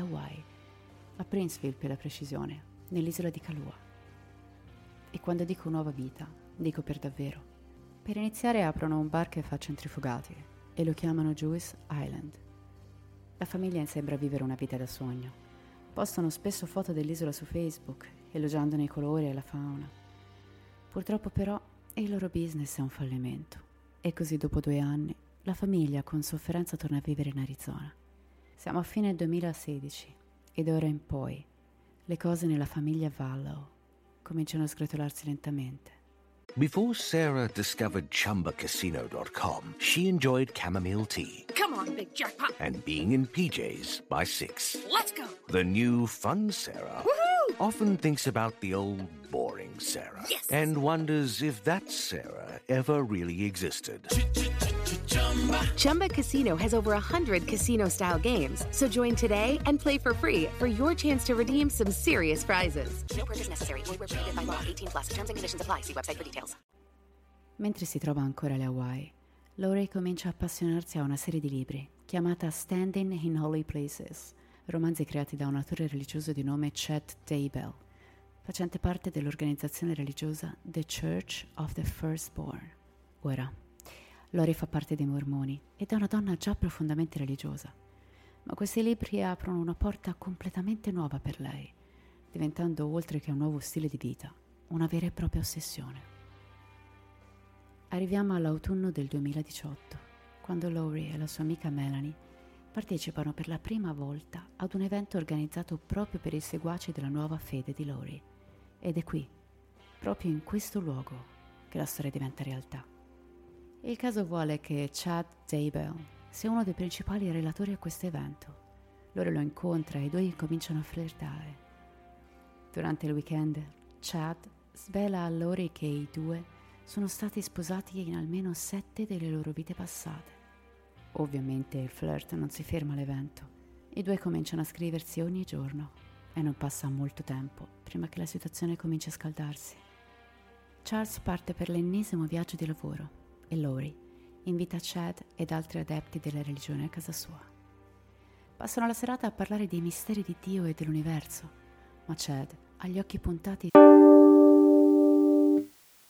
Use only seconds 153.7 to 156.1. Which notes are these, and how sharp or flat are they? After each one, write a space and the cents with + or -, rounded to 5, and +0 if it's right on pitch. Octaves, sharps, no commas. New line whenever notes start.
D4 +10 G4 +0 D5 +0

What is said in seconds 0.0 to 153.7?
Hawaii, a Princeville per la precisione, nell'isola di Kalua. E quando dico nuova vita, dico per davvero. Per iniziare aprono un bar che fa centrifugati e lo chiamano Jewish Island. La famiglia sembra vivere una vita da sogno. Postano spesso foto dell'isola su Facebook, elogiandone i colori e la fauna. Purtroppo però il loro business è un fallimento e così dopo due anni la famiglia con sofferenza torna a vivere in Arizona. Siamo a fine 2016 e d'ora in poi le cose nella famiglia Vallow cominciano a sgretolarsi lentamente. Before Sarah discovered ChumbaCasino.com, she enjoyed chamomile tea. Come on, big jackpot! And being in PJs by six. Let's go! The new fun Sarah Woohoo! Often thinks about the old boring Sarah. Yes! And wonders if that Sarah ever really existed. Chumba Casino has over 100 casino style games. So join today and play for free for your chance to redeem some serious prizes. No purchase necessary. Void where prohibited by law. 18 plus. Terms and conditions apply. See website for details. Mentre si trova ancora alle Hawaii, Laurie comincia a appassionarsi a una serie di libri chiamata Standing in Holy Places, romanzi creati da un autore religioso di nome Chet Daybell, facente parte dell'organizzazione religiosa The Church of the Firstborn. Ora, Lori fa parte dei mormoni ed è una donna già profondamente religiosa, ma questi libri aprono una porta completamente nuova per lei, diventando oltre che un nuovo stile di vita, una vera e propria ossessione. Arriviamo all'autunno del 2018, quando Laurie e la sua amica Melanie partecipano per la prima volta ad un evento organizzato proprio per i seguaci della nuova fede di Laurie. Ed è qui, proprio in questo luogo, che la storia diventa realtà. Il caso vuole che Chad Daybell sia uno dei principali relatori a questo evento. Loro lo incontra e i due cominciano a flirtare. Durante il weekend, Chad svela a Lori che i due sono stati sposati in almeno sette delle loro vite passate. Ovviamente il flirt non si ferma all'evento. I due cominciano a scriversi ogni giorno e non passa molto tempo prima che la situazione cominci a scaldarsi. Charles parte per l'ennesimo viaggio di lavoro e Lori invita Chad ed altri adepti della religione a casa sua. Passano la serata a parlare dei misteri di Dio e dell'universo, ma Chad ha gli occhi puntati